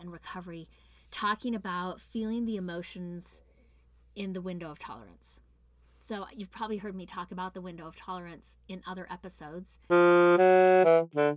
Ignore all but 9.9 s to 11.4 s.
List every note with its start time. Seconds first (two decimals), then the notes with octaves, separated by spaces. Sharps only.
9.91 F3
10.38 F#3
10.84 E3
11.15 D3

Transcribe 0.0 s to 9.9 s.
and recovery, talking about feeling the emotions in the window of tolerance. So you've probably heard me talk about the window of tolerance in other episodes.